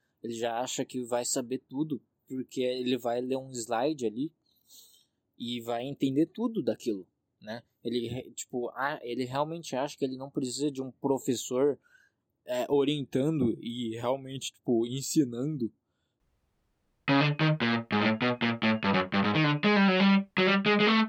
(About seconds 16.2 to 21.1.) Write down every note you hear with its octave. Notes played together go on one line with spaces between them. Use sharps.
C#3
D3
D#3
A#2
G#2
A2
B2
A#2
A2
G2
F#2
G2
G#2
D#3
D3
G#3
G3
F#3
G3
F#3
G3
G#3
G#3
A3